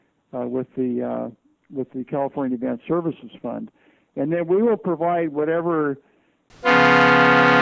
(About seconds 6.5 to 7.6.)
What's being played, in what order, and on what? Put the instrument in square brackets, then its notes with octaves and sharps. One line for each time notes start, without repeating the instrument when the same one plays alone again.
[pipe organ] C#3 F3 B3 F4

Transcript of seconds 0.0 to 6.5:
uh, with the uh, with the California Advanced Services Fund, and then we will provide whatever